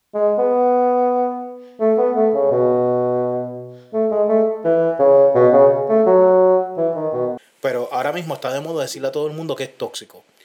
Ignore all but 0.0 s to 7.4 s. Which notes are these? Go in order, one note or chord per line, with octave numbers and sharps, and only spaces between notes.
G#3
B3
A3
B3
A3
C#3
B2
A3
G#3
A3
E3
C#3
B2
C#3
A3
F#3
E3
D#3
B2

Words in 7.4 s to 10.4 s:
pero ahora mismo está de moda decirle a todo el mundo que es tóxico.